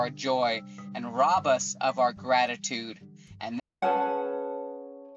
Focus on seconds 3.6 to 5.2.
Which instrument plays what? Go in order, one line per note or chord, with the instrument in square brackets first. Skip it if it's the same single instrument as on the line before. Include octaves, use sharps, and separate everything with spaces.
[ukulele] C#4 G#4 B4 F#5 A5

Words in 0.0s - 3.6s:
our joy and rob us of our gratitude. And